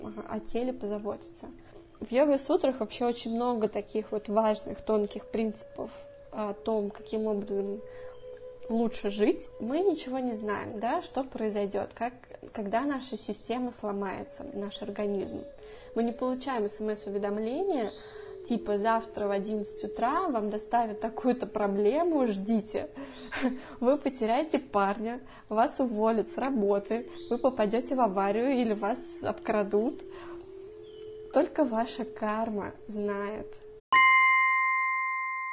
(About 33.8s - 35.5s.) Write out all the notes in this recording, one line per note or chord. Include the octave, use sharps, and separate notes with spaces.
C6 A#6 C7